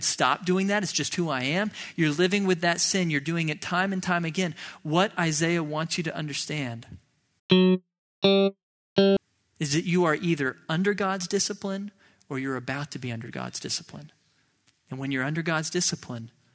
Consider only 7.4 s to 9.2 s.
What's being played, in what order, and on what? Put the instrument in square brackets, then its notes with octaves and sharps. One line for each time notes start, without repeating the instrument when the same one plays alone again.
[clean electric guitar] F#3
G3
G3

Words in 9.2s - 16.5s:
is that you are either under God's discipline or you're about to be under God's discipline. And when you're under God's discipline,